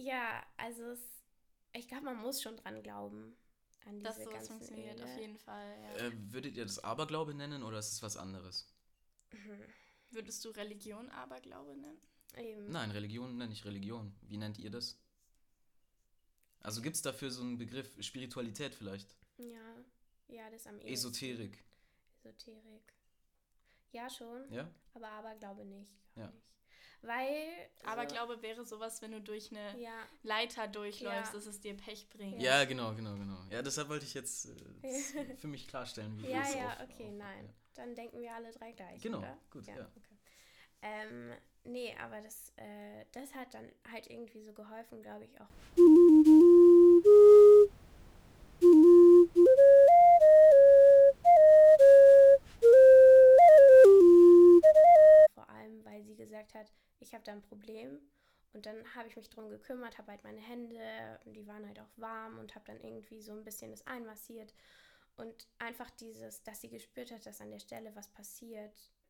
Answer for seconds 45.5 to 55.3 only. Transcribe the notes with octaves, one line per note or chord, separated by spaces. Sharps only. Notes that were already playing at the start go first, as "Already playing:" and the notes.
F4
D#4
F4
D#4
D#4
F4
G#4
F4
D#4
F4
F4
C5
C#5
F5
D#5
C#5
F5
D#5
C#5
A#4
C5
F5
D#5
C#5
C5
G4
F4
D#5
D#5
F5
D#5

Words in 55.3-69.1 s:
vor allem, weil sie gesagt hat, ich habe da ein Problem. Und dann habe ich mich darum gekümmert, habe halt meine Hände, die waren halt auch warm und habe dann irgendwie so ein bisschen das einmassiert. Und einfach dieses, dass sie gespürt hat, dass an der Stelle was passiert,